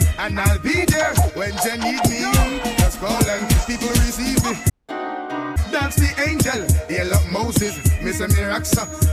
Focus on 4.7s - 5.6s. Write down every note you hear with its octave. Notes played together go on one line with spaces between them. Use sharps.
A3 A#3 C4 D4 D#4 F#4
C3 D4 D#4 F#4 B4 A#5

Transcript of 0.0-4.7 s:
And I'll be there when you need me. Just call and people receive me.